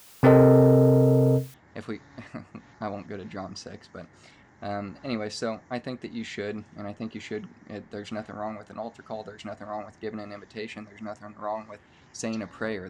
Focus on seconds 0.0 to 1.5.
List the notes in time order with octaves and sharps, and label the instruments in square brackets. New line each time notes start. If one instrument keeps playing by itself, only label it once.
[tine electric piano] C3 C4 A4 A#4 D#5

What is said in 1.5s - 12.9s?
if we, I won't go to John six, but um, anyway, so I think that you should, and I think you should. It, there's nothing wrong with an altar call. There's nothing wrong with giving an invitation. There's nothing wrong with saying a prayer.